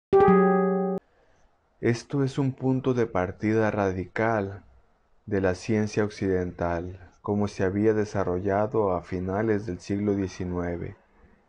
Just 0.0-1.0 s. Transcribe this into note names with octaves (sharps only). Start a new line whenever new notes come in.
G4
G#4
F#3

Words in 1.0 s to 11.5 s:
Esto es un punto de partida radical de la ciencia occidental, como se había desarrollado a finales del siglo XIX.